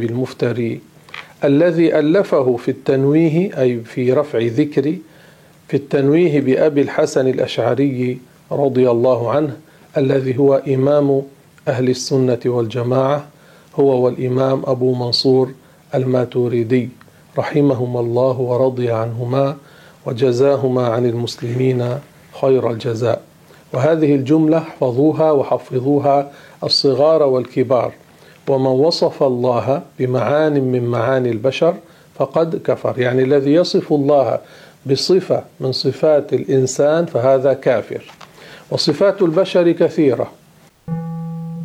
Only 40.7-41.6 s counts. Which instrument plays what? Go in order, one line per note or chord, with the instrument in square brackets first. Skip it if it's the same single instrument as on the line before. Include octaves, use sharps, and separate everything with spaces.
[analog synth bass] E3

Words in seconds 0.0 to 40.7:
المفتري الذي ألفه في التنويه أي في رفع ذكر في التنويه بأبي الحسن الأشعري رضي الله عنه الذي هو إمام أهل السنة والجماعة هو والإمام أبو منصور الماتوريدي رحمهما الله ورضي عنهما. وجزاهما عن المسلمين خير الجزاء. وهذه الجملة احفظوها وحفظوها الصغار والكبار. ومن وصف الله بمعان من معاني البشر فقد كفر. يعني الذي يصف الله بصفة من صفات الإنسان فهذا كافر. وصفات البشر كثيرة.